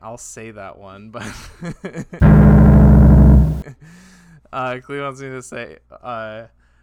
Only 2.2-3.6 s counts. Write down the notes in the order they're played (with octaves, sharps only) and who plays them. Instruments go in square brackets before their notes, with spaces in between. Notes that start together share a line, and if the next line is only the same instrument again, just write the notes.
[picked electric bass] C2 D#3 F3 G#3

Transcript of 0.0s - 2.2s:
I'll say that one, but